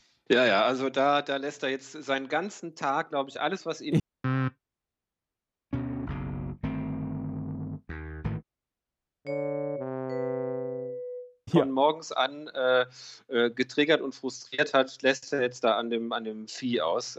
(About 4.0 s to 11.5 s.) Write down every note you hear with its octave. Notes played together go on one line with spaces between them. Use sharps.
C3
D2 B2 C#4
F#1 B1 C#3
G1 D#3 A3 C4
D#2
G#1 A2 D#3 E3
D3 C#5
C3
B4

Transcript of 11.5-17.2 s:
von morgens an äh, äh, getriggert und frustriert hat, lässt er jetzt da an dem, an dem Vieh aus.